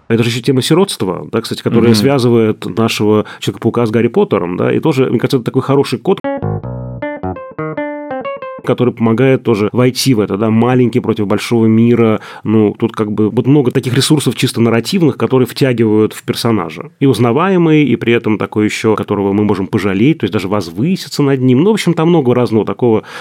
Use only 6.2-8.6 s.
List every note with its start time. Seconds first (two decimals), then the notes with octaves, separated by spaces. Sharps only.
6.24 C#4
6.42 G#1
6.63 B1
7.02 D4
7.23 F#2
7.36 C5
7.59 D#3
7.77 D4
8.11 C4
8.25 C#5
8.42 C5